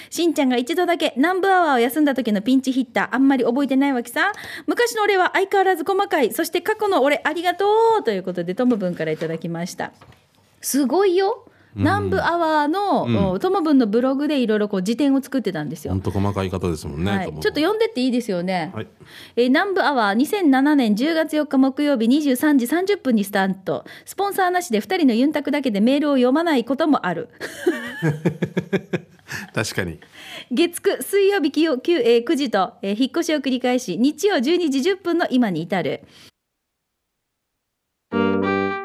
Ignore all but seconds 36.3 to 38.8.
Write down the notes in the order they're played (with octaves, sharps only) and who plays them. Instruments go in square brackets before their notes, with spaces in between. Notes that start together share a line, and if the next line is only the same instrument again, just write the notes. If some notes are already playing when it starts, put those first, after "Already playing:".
[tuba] G2 [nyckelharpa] A#3
[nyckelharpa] G4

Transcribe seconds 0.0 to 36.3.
しんちゃんが一度だけ南部アワーを休んだ時のピンチヒッター、あんまり覚えてないわけさ。昔の俺は相変わらず細かい。そして過去の俺ありがとうということで、トム文からいただきました。すごいよ。南部アワーの、おトモブンのブログでいろいろこう辞典を作ってたんですよ。本当細かい方ですもんね。はい、ちょっと読んでっていいですよね。はい えー南部アワー2007年10月4日木曜日23時30分にスタート。スポンサーなしで2人のユンタクだけでメールを読まないこともある。確かに。月9水曜日9、えー9時と、えー引っ越しを繰り返し、日曜12時10分の今に至る。